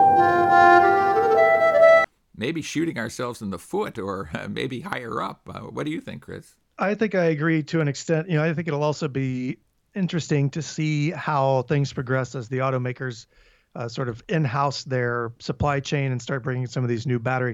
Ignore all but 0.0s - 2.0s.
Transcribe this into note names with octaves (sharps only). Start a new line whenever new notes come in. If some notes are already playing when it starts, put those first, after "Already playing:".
Already playing: G5
F4
F4
G4
A4
A#4
A4
E5
E5
D5
E5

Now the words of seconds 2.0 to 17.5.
maybe shooting ourselves in the foot or maybe higher up. Uh, what do you think, Chris? I think I agree to an extent. You know, I think it'll also be interesting to see how things progress as the automakers uh, sort of in-house their supply chain and start bringing some of these new battery